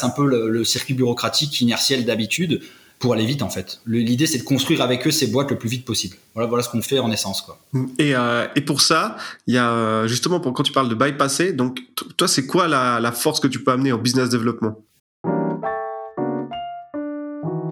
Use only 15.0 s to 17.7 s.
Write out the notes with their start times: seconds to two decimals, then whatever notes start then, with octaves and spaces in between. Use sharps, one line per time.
15.24 E3 F#3 G3 A#3 C#4 D4
15.62 A4 E5 G5 C#6 A6
16.17 C#3 A#3 B3 D4 F#4
16.51 F5 F7
16.94 D4
17.43 D#3 E3 F#4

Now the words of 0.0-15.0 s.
un peu le, circuit bureaucratique inertiel d'habitude pour aller vite en fait. L'idée c'est de construire avec eux ces boîtes le plus vite possible. Voilà, voilà ce qu'on fait en essence quoi. Et, et pour ça, il y a justement pour, quand tu parles de bypasser, donc toi c'est quoi la, la, force que tu peux amener au business développement